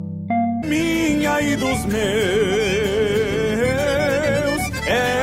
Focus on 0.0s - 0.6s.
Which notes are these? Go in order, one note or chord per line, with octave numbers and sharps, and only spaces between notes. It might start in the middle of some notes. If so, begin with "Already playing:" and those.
Already playing: G2 E3
A#3 F5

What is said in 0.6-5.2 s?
minha e dos meus. É